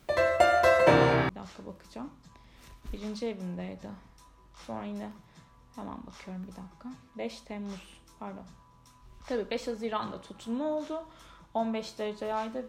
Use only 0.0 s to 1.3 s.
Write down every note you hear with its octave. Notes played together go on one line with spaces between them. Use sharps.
D5
C5 E5
D5 F5
C5 E5
C5
E1 D2 C3 E3 A#4 D5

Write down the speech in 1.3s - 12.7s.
bir dakika bakacağım. Birinci evimdeydi. Sonra yine hemen bakıyorum bir dakika. 5 Temmuz pardon. Tabii 5 Haziran'da tutulma oldu. 15 derece yayda